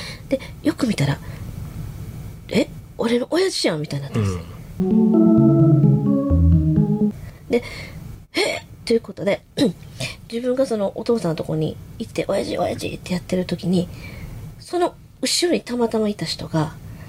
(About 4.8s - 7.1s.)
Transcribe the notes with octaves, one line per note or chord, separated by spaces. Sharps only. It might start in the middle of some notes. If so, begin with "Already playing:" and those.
Already playing: F#3
A3
E4
C#3
D#3
G#3
C#4
E2
D#3
G#3